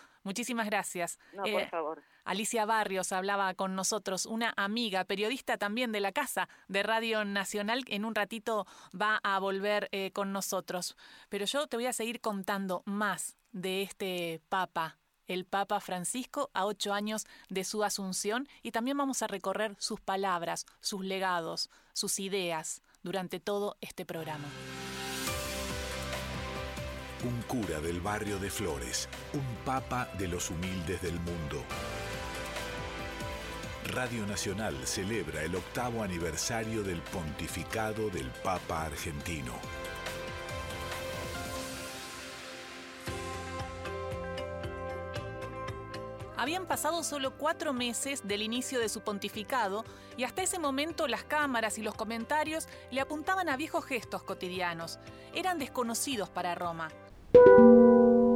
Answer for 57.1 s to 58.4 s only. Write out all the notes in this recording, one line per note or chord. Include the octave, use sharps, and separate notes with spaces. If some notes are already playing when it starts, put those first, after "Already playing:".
B4
G4
A#3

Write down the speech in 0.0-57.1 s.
Muchísimas gracias. No, por eh, favor. Alicia Barrios hablaba con nosotros, una amiga, periodista también de la casa de Radio Nacional. En un ratito va a volver eh, con nosotros. Pero yo te voy a seguir contando más de este Papa el Papa Francisco a ocho años de su asunción y también vamos a recorrer sus palabras, sus legados, sus ideas durante todo este programa. Un cura del barrio de Flores, un papa de los humildes del mundo. Radio Nacional celebra el octavo aniversario del pontificado del Papa argentino. Habían pasado solo cuatro meses del inicio de su pontificado y hasta ese momento las cámaras y los comentarios le apuntaban a viejos gestos cotidianos. Eran desconocidos para Roma.